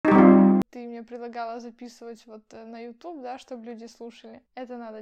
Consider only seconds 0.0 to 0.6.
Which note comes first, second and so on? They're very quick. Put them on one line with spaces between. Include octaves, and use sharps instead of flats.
D#4 G4 G3 C4 F4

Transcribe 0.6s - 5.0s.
ты мне предлагала записывать вот э, на YouTube, да, чтобы люди слушали. Это надо